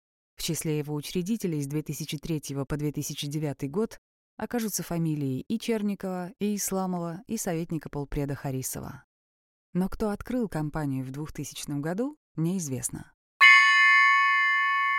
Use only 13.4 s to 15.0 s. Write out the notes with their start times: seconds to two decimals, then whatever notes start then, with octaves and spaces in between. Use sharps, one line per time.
13.41 C#6 A6 C7 C#7 F#7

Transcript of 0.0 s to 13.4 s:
В числе его учредителей с 2003 по 2009 год окажутся фамилии и Черникова, и Исламова, и советника полпреда Харисова. Но кто открыл компанию в 2000 году, неизвестно.